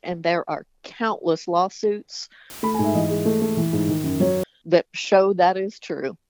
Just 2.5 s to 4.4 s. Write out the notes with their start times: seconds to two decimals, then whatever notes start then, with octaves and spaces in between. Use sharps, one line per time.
2.63 A3 B5
2.74 G#5
2.79 G#2
2.84 E5
2.94 E3 D#5
3.10 G#3
3.25 A3
3.42 A3
3.57 E3
3.73 G#2
3.88 D#3
4.04 F#2
4.20 F#3 C#5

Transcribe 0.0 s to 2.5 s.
And there are countless lawsuits